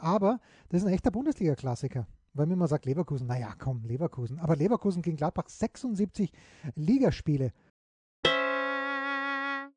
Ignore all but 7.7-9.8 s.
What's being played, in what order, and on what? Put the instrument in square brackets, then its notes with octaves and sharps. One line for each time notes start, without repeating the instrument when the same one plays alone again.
[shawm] C#4 [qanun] C5 E5